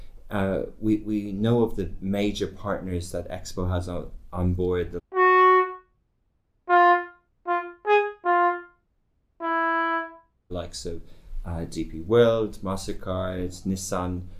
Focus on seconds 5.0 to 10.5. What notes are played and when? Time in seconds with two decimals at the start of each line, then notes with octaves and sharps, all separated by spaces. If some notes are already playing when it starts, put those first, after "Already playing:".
5.15 F#4
6.69 F4
7.47 F4
7.86 G#4
8.25 F4
9.42 E4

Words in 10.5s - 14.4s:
likes of uh, DP World, MasterCard, Nissan.